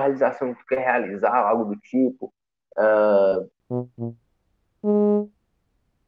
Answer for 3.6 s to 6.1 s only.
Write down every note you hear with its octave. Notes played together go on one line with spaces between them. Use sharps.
B2
A#2
G#3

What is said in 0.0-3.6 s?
realização que tu quer realizar, algo do tipo? Uh,